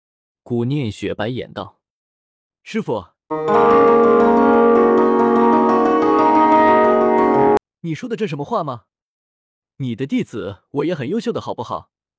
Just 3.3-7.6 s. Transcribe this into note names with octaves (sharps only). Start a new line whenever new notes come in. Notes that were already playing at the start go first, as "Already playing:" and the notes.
Already playing: D#3
G#3
A#3
C#4
A#3
G#3
A#3
C#4
D#4
F#4
D#4
A#3
A#3
D#4
F#4
F#4
G#4
D#4
D#4
D#4
F#4
G#4
F#4
C#4
C#3